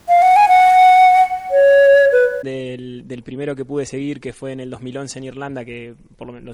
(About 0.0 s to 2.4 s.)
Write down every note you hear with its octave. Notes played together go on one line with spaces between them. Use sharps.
F5
F#5
G#5
F#5
C#5
B4